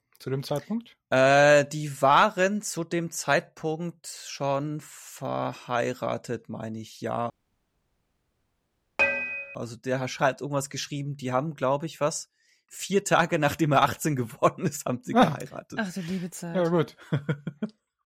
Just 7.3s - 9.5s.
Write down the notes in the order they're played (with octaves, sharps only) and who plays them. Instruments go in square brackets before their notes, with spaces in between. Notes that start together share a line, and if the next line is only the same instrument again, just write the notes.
[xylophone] C#5 G6 B6 [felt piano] D#7